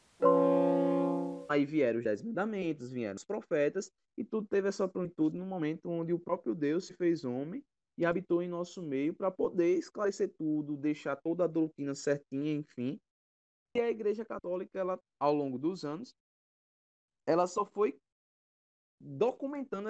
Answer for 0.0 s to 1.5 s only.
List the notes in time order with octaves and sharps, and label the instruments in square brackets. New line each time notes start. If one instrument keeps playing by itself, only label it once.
[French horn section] F3 C#4 [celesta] B4 C#5 C6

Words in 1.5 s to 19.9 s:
aí vieram os dez mandamentos, vieram os profetas, e tudo teve essa plenitude no momento onde o próprio Deus se fez homem e habitou em nosso meio para poder esclarecer tudo, deixar toda a doutrina certinha, enfim. E a Igreja Católica, ela, ao longo dos anos, ela só foi documentando